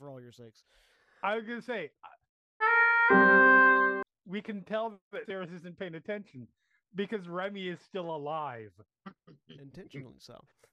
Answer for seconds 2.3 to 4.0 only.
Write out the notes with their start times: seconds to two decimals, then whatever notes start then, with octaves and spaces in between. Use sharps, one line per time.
2.61 A4
2.67 A#4
3.09 G3 C4 G4 C5